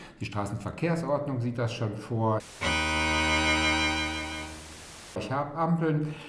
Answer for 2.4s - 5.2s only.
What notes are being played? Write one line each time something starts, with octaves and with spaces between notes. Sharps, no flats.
D#2 D#4 G5 B5 F#6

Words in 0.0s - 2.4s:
Die Straßenverkehrsordnung sieht das schon vor.